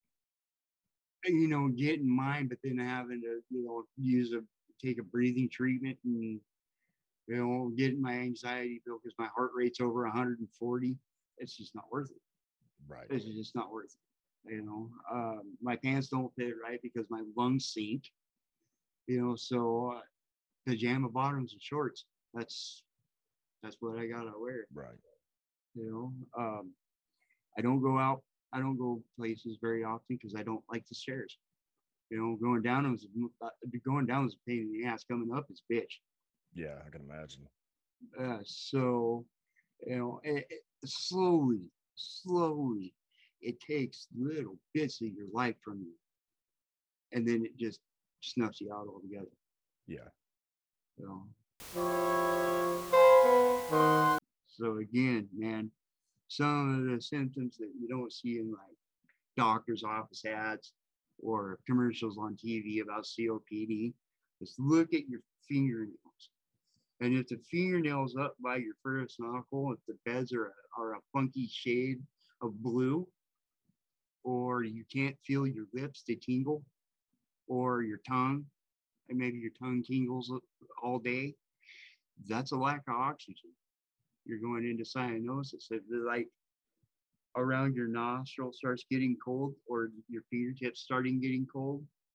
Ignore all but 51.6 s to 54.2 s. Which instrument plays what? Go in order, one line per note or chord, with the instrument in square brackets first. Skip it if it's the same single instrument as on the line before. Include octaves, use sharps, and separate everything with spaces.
[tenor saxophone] F3 [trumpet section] E4 G4 C#5
[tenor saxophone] C5 [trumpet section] F5 G#5 B5
[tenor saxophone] B3
[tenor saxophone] D#3 [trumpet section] C5 F#5 C6